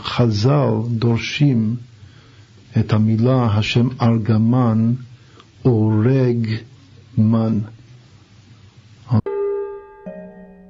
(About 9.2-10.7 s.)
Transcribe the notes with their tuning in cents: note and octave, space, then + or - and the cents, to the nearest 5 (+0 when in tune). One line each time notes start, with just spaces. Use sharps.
G4 +45 A#4 +0 A5 -25
F#3 +0 D#5 +0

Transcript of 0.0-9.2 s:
חז"ל דורשים את המילה השם ארגמן, הורג מן. על